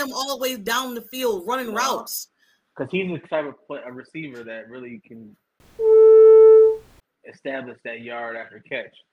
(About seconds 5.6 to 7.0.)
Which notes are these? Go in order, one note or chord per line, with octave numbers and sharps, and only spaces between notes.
A4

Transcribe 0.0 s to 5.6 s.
him all the way down the field running no. routes. Because he's the type of play, a receiver that really can